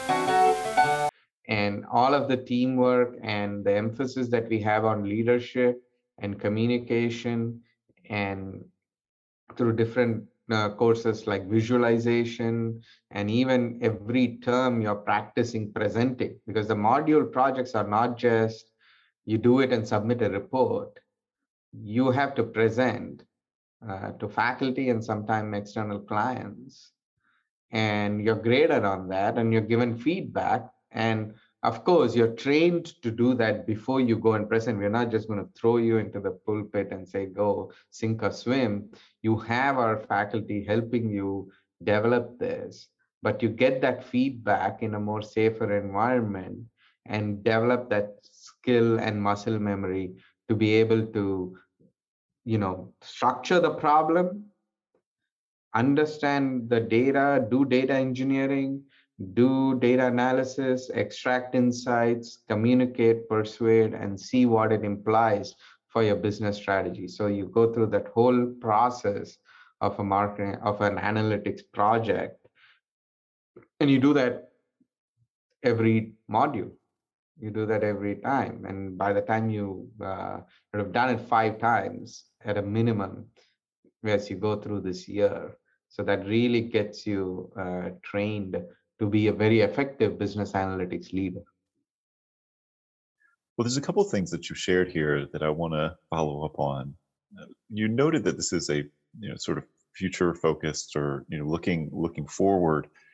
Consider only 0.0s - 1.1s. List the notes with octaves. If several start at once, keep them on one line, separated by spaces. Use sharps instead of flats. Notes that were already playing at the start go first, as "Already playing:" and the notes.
Already playing: C4
E3 D4 F#4
F#3 F#4 A4
C4
A3
F#5 A5
D3